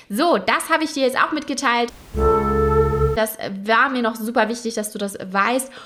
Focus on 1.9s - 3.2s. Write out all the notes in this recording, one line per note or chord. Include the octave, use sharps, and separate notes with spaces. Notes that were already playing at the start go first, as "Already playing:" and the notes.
C#2 A4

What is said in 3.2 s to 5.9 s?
Das war mir noch super wichtig, dass du das weißt.